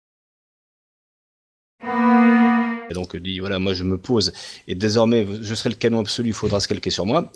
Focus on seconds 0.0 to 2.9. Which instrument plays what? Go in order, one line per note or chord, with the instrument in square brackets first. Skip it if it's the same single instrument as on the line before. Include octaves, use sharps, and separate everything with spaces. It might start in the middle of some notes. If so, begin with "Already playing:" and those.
[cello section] A#3 [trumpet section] B3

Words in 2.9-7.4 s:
a donc dit voilà, moi je me pose et désormais je serai le canon absolu, il faudra se calquer sur moi.